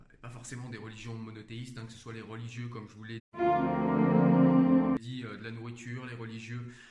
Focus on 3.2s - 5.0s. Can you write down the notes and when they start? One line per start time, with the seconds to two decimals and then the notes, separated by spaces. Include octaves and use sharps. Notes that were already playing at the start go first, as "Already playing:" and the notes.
3.37 D2 D3 F3 A#3 F4
3.70 C4
4.65 D2 D3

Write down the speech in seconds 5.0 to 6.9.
dit, euh, de la nourriture, les religieux